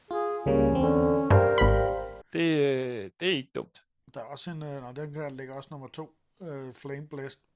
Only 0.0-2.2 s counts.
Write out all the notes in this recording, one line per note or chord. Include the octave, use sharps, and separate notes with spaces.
F4 G#4
C#2 C#3 G3 A#3 C#4
E2 C4
D3 C#4
G2 G3 A#4 C5 F5 G5
G#1 B5